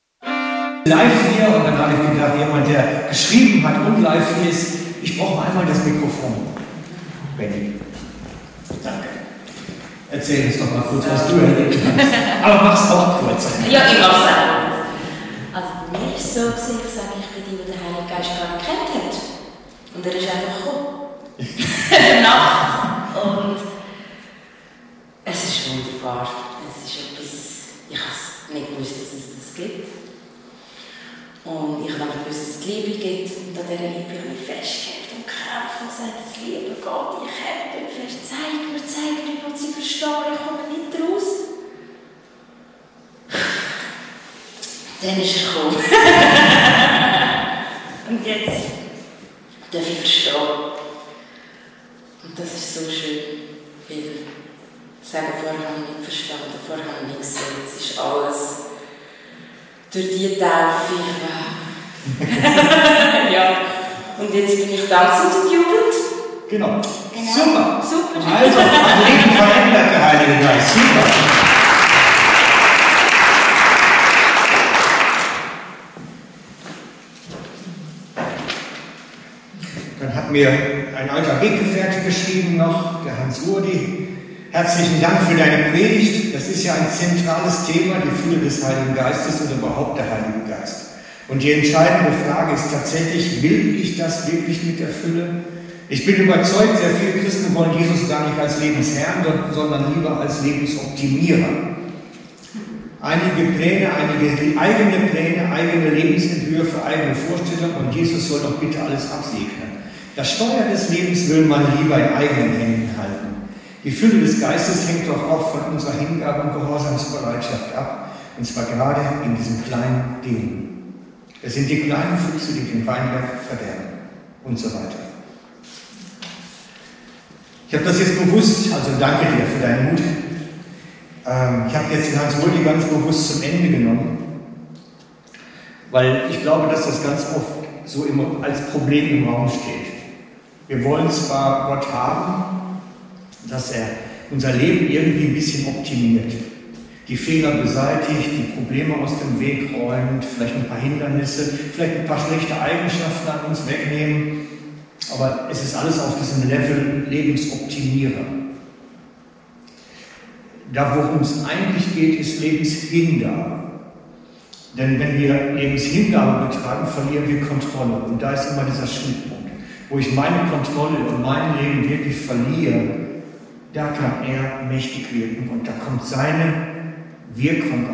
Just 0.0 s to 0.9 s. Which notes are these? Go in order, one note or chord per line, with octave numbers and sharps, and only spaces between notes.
C4 D4 F5